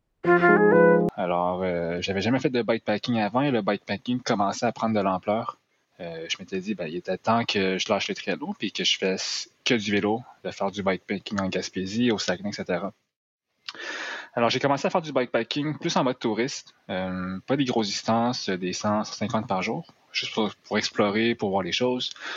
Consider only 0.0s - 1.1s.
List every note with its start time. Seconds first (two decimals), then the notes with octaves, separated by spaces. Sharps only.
0.24 F3 F4
0.40 F4
0.49 G#3 D#4
0.56 G#4
0.71 F3 B4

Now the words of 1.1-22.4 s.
Alors, euh, j'avais jamais fait de bikepacking avant et le bikepacking commençait à prendre de l'ampleur. Euh, je m'étais dit, ben, il était temps que je lâche le triathlon puis que je fasse que du vélo, de faire du bikepacking en Gaspésie, au Saguenay, etc. Alors, j'ai commencé à faire du bikepacking plus en mode touriste, euh, pas des grosses distances, des 100, 150 par jour, juste pour, explorer, pour voir les choses.